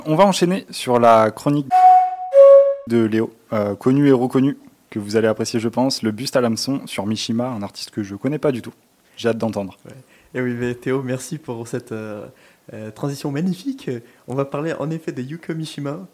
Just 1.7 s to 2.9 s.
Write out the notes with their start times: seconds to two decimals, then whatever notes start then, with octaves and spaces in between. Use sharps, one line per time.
1.72 F#5
2.33 C#5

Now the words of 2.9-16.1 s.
de Léo, euh, connu et reconnu, que vous allez apprécier, je pense, le buste à l'hameçon sur Mishima, un artiste que je connais pas du tout. J'ai hâte d'entendre. Et oui, mais Théo, merci pour cette euh, euh, transition magnifique. On va parler en effet de Yuko Mishima,